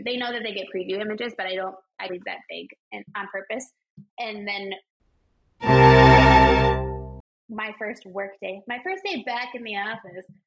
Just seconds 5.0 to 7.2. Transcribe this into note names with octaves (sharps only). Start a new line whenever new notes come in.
C2 C3 A#4 A5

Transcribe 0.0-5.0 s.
They know that they get preview images, but I don't. I leave that big and on purpose. And then